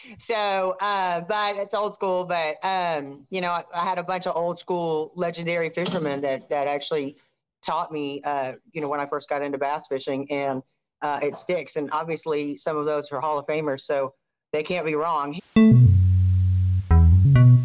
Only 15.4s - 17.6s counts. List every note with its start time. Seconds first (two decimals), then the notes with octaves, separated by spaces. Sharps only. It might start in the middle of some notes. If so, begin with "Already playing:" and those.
15.56 A3
15.72 B2
15.86 F#2
16.91 E2
17.12 F#2
17.25 C#3
17.36 B2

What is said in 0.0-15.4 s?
So, uh, but it's old school. But um, you know, I, I had a bunch of old school legendary fishermen that that actually taught me, uh, you know, when I first got into bass fishing, and uh, it sticks. And obviously, some of those are Hall of Famers, so they can't be wrong.